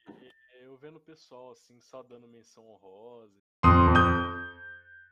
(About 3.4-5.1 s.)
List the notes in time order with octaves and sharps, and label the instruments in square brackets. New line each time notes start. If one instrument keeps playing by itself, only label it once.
[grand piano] F2 C6 D#6
F2
D#6 G6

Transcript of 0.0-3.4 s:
Assim, eu vendo o pessoal assim, só dando menção honrosa